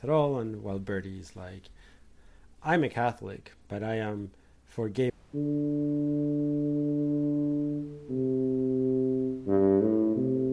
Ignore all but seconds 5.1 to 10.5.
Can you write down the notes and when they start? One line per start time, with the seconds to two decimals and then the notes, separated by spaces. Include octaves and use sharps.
5.35 D3
8.09 C3
9.47 G2
9.81 A2
10.16 C3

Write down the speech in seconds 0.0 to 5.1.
at all. And while Berti's like, "I'm a Catholic, but I am for gay